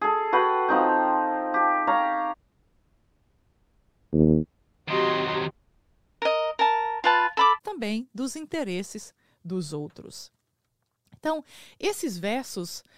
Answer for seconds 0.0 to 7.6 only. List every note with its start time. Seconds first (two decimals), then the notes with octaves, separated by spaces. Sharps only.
0.01 G#4 A4
0.33 F#4 B4 F#5 G5
0.69 F3 C4 D#4 G5
1.54 G4
1.87 C#5 F5 A#5
4.13 D#2
4.88 D#3 F#3 C4 F#4 G4 D#5 C6
6.22 A#4 D#5
6.59 A#4 A5
7.04 F4 B4 A5
7.37 A4 B5 D6